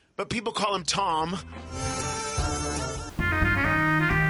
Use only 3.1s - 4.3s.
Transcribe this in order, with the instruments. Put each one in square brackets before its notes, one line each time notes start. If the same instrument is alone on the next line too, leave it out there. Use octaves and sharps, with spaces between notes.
[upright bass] F2 [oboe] F4
[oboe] D#4
[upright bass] G2 [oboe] F4
[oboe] C#4
[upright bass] D#3 [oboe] D#4
[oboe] F4
[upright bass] D#3 [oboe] G4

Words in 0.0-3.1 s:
but people call him Tom.